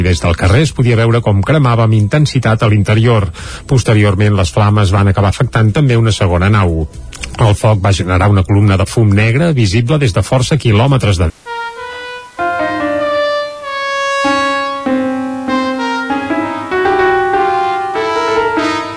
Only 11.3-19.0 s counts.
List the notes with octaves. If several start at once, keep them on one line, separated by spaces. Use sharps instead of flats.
A#4
B4
F4 C5
D#4
D4
D5
C#5
C#4
C4
C4 C5
A#4
C#4 G#4
E4
D#4
E4 F#4
G4
F#4
F4 G4
E4 A4
A#4
A4
A#4
D#4 E4